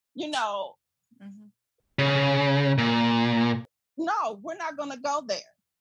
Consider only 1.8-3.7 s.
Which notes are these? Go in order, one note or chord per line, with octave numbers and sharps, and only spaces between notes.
C#3
A#2